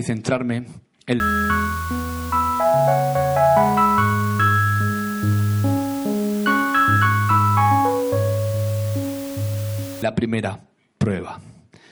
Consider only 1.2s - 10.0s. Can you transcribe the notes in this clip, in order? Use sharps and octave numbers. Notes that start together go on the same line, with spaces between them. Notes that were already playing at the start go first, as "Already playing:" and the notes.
Already playing: E2 G#3 E6 G#6
E2 C#6 F#6
B3
B3 B5 E6
E5 G#5
C#3
C#5 F#5
E2 C#5 F#5
E5 G#5
G#3 F#5 B5
B5 E6
G#2 C#6 F#6
G#2 E6 G#6
G#3
G#2
C#4
G#3
C#4 C#6 F#6
E6 G#6
G#2
C#6 F#6
G#2 B5 E6
G#5 C#6
C#4
B4
G#2 C#5
G#2
C#4
G#2
C#4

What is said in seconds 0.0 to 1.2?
centrarme en